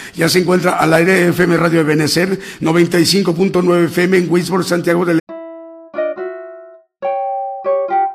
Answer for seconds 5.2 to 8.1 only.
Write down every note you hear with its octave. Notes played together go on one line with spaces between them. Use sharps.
E4
D4 F4 D5 D#5
F4 F#4 E5
C#5 G5
G4 C#5
F4 G4 F#5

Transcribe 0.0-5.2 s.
Ya se encuentra al aire FM Radio de Benecer, 95.9 FM en Wisborne, Santiago del